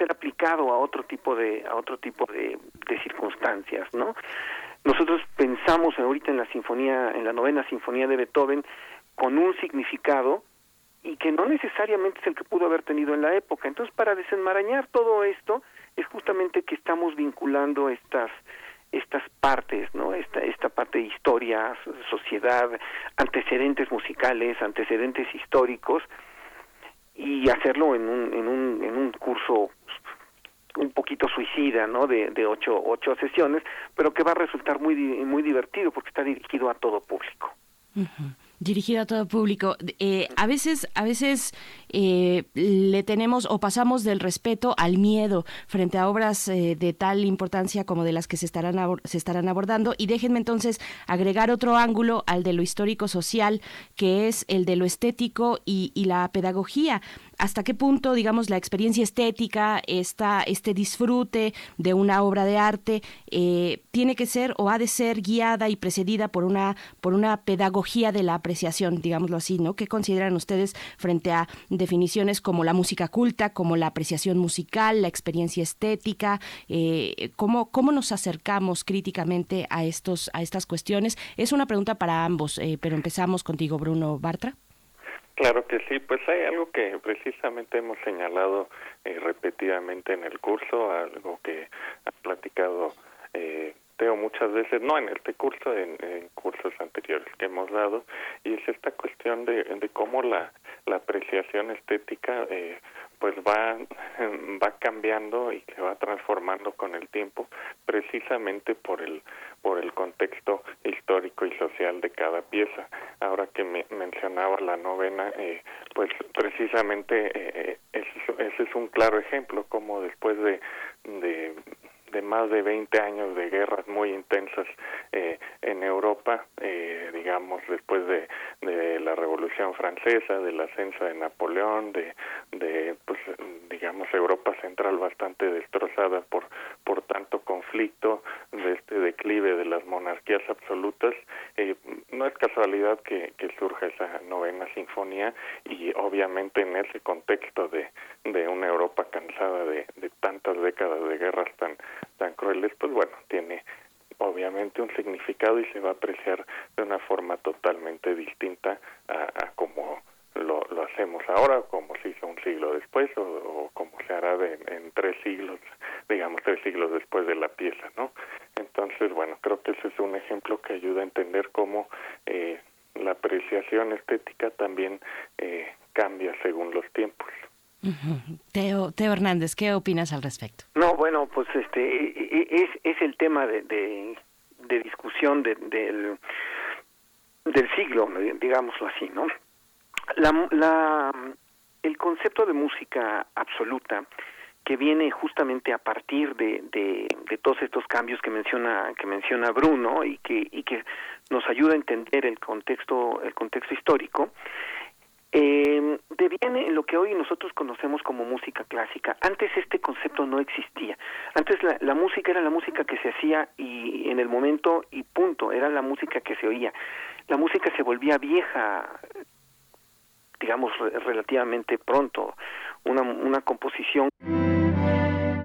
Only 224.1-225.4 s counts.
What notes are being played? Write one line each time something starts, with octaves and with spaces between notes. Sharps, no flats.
F#2 E3 G3 B3 C4 E4
B3 D4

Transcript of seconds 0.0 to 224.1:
ser aplicado a otro tipo de a otro tipo de, de circunstancias no nosotros pensamos ahorita en la sinfonía en la novena sinfonía de Beethoven con un significado y que no necesariamente es el que pudo haber tenido en la época. Entonces para desenmarañar todo esto es justamente que estamos vinculando estas estas partes, ¿no? Esta, esta parte de historia, sociedad, antecedentes musicales, antecedentes históricos, y hacerlo en un, en un, en un curso un poquito suicida, ¿no? De, de ocho, ocho sesiones, pero que va a resultar muy, muy divertido porque está dirigido a todo público. Dirigido a todo público. Eh, a veces, a veces eh, le tenemos o pasamos del respeto al miedo frente a obras eh, de tal importancia como de las que se estarán se estarán abordando. Y déjenme entonces agregar otro ángulo al de lo histórico social, que es el de lo estético y la pedagogía hasta qué punto, digamos, la experiencia estética, esta, este disfrute de una obra de arte, eh, tiene que ser o ha de ser guiada y precedida por una, por una pedagogía de la apreciación, digámoslo así, ¿no? ¿Qué consideran ustedes frente a definiciones como la música culta, como la apreciación musical, la experiencia estética? Eh, ¿cómo, ¿Cómo nos acercamos críticamente a, estos, a estas cuestiones? Es una pregunta para ambos, eh, pero empezamos contigo, Bruno Bartra. Claro que sí, pues hay algo que precisamente hemos señalado eh, repetidamente en el curso, algo que ha platicado eh, Teo muchas veces, no en este curso, en, cursos anteriores que hemos dado, y es esta cuestión de, de cómo la, la apreciación estética eh, pues va, va cambiando y se va transformando con el tiempo precisamente por el por el contexto histórico y social de cada pieza. Ahora que me mencionaba la novena, eh, pues precisamente eh, ese, es un claro ejemplo, como después de, de de más de 20 años de guerras muy intensas eh, en Europa, eh, digamos, después de, la Revolución Francesa, del ascenso de Napoleón, de, de pues, digamos, Europa Central bastante destrozada por, por tanto conflicto, de este declive de las monarquías absolutas, eh, no es casualidad que, que surja esa novena sinfonía y obviamente en ese contexto de, de una Europa cansada de, de tantas décadas de guerras tan, tan crueles, pues bueno, tiene obviamente un significado y se va a apreciar de una forma totalmente distinta a, a como lo, lo hacemos ahora, como se hizo un siglo después o, o como se hará de, en tres siglos, digamos tres siglos después de la pieza, ¿no? Entonces, bueno, creo que ese es un ejemplo que ayuda a entender cómo eh, la apreciación estética también eh, cambia según los tiempos. Teo, Teo Hernández, ¿qué opinas al respecto? No, bueno, pues este e, e, es, es el tema de, de, de discusión de, del, del siglo, digámoslo así, ¿no? La, la, el concepto de música absoluta que viene justamente a partir de, de, de, todos estos cambios que menciona que menciona Bruno y que y que nos ayuda a entender el contexto el contexto histórico eh, deviene en lo que hoy nosotros conocemos como música clásica. Antes este concepto no existía. Antes la, la, música era la música que se hacía y en el momento y punto, era la música que se oía. La música se volvía vieja, digamos, relativamente pronto. Una, una composición